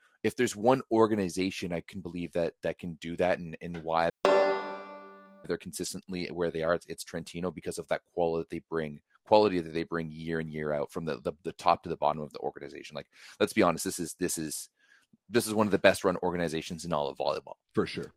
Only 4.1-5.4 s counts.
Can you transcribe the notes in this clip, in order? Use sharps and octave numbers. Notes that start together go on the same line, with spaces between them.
G3 D4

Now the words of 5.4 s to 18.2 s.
they're consistently where they are, it's, it's Trentino because of that quality that they bring, quality that they bring year in year out from the, the the top to the bottom of the organization. Like, let's be honest, this is this is this is one of the best run organizations in all of volleyball for sure.